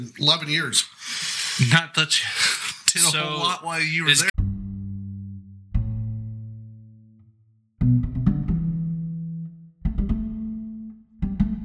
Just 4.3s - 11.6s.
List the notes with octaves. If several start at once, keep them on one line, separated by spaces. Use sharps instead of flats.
G2
A2
B2
C3
C3
D3
E3
A3
G3
A3
G3
A3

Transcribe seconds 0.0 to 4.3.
eleven years. Not that you did a whole lot while you were is there.